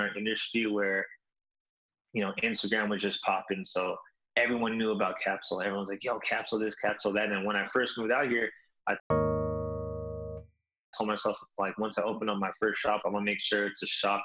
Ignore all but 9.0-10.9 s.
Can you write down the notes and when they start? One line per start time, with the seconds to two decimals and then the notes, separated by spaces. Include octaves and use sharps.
9.10 D#2 G#2 A#4 C#5 D#5 C#6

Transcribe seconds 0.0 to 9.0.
our industry where, you know, Instagram was just popping. So everyone knew about Capsule. Everyone's like, yo, Capsule this, Capsule that. And when I first moved out here, I